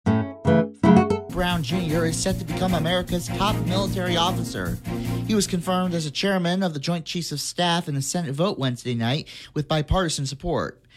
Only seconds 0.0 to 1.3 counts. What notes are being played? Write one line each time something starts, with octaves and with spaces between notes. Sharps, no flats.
A2 A3 C#4
C#3 E3 A3
C#3 F#3 A3 E4
F#4
A4